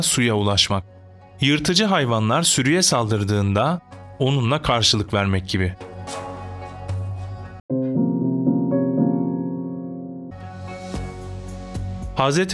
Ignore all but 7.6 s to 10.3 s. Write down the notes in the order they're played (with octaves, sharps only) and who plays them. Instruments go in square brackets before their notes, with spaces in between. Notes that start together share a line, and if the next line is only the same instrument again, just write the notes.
[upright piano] C3 C5
F3 A#3 C#4
C3
F3 A#3 C#4
C3 C#5
F3 A#3 C#4